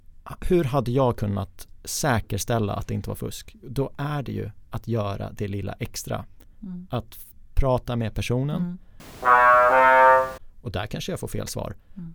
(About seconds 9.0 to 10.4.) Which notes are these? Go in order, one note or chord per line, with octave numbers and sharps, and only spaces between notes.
B2
C3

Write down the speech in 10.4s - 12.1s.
och där kanske jag får fel svar. Mm.